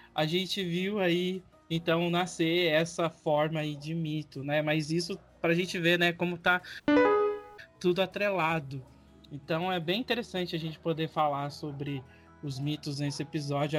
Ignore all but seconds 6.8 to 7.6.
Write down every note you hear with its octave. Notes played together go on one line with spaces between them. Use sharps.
D4
B4
G#4